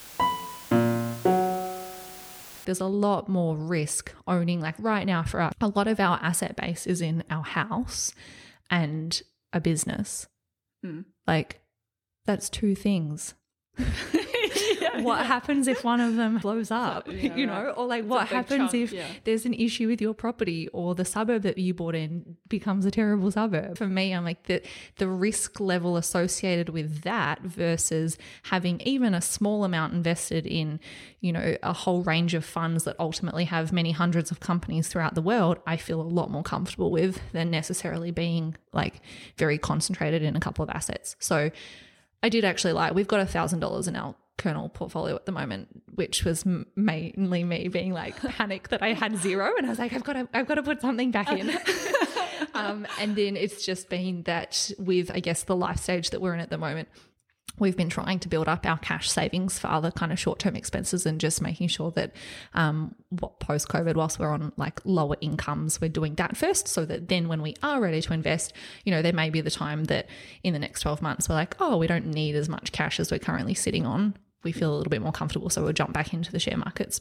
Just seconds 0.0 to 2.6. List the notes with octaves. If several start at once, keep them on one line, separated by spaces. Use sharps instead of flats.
B5
A#2
F#3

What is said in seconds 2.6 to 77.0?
there's a lot more risk owning, like right now for us, a lot of our asset base is in our house and a business. Hmm. Like that's two things. what happens if one of them blows up? Yeah, you know, or like what happens chunk, if yeah. there's an issue with your property or the suburb that you bought in becomes a terrible suburb. For me, I'm like the the risk level associated with that versus having even a small amount invested in, you know, a whole range of funds that ultimately have many hundreds of companies throughout the world, I feel a lot more comfortable with than necessarily being like very concentrated in a couple of assets. So I did actually like, we've got a thousand dollars in our Kernel portfolio at the moment, which was m- mainly me being like panic that I had zero. And I was like, I've got to, I've got to put something back in. um, and then it's just been that with, I guess, the life stage that we're in at the moment, we've been trying to build up our cash savings for other kind of short term expenses and just making sure that um, what post COVID, whilst we're on like lower incomes, we're doing that first so that then when we are ready to invest, you know, there may be the time that in the next 12 months we're like, oh, we don't need as much cash as we're currently sitting on. We feel a little bit more comfortable, so we'll jump back into the share markets.